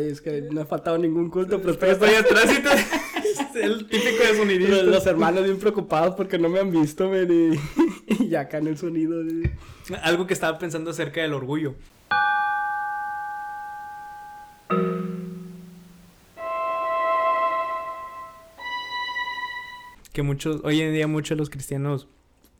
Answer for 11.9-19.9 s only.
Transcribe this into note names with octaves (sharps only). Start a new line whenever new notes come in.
G#5 D6 F#6 G6
F3 G3 F#4 A#4 C5
E5 C6
B5 B6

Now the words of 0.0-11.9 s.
Y es que no he faltado ningún culto, pero estoy atrás y te... el típico de sonidista. Los, los hermanos bien preocupados porque no me han visto, man, y, y acá en el sonido. Algo que estaba pensando acerca del orgullo,